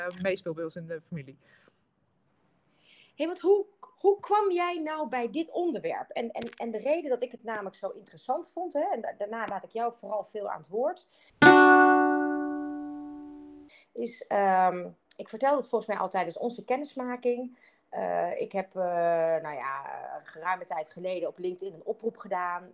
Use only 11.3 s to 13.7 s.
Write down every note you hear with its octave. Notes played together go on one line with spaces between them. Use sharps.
D4 F#4